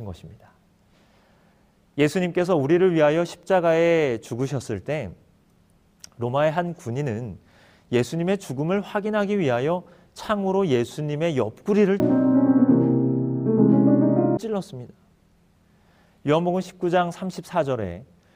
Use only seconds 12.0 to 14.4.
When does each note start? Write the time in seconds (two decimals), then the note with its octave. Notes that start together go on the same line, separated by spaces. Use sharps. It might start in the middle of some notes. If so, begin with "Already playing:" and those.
Already playing: B2 F#3 D4 D#4
12.09 C4
12.24 C4
12.35 C#4
12.46 C4
12.58 B3
12.68 C3 E3 A#3
13.46 A3
13.57 C3 E3 G#3
13.72 C#4
13.87 D4
14.01 D#4
14.16 F4